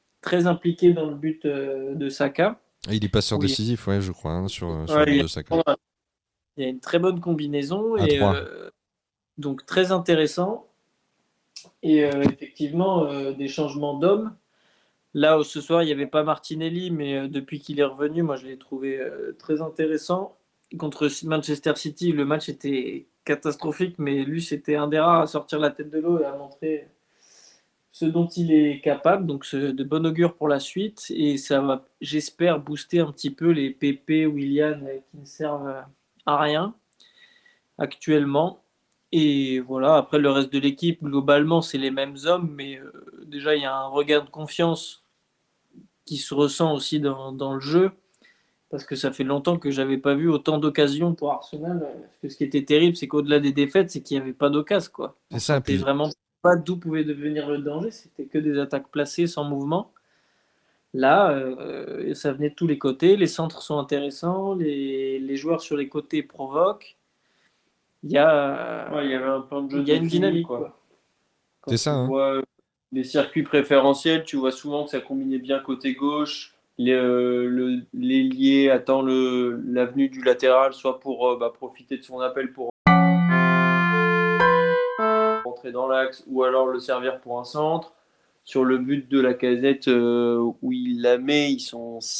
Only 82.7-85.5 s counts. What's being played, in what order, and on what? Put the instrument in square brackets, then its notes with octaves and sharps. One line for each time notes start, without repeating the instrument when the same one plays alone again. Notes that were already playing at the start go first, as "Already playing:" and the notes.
[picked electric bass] F3 [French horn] C#4 [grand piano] F#5 D6 B6
[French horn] C3 [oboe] F4
[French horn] A4
[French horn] B4 [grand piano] B5 C6 G6
[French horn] A3 [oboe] A4